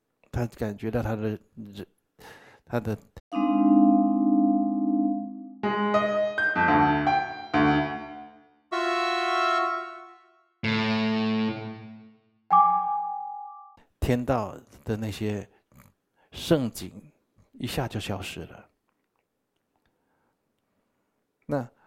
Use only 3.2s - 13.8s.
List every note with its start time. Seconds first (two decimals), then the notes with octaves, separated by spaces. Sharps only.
3.32 G#3 C4 D4 D#4 F5
5.63 G#3
5.94 D#5
6.38 G6
6.55 F2
6.68 D2
7.07 G5
7.54 D2
8.72 F4 F#4 E5 C#6 E6
10.64 A2
12.51 G5 G#5 D6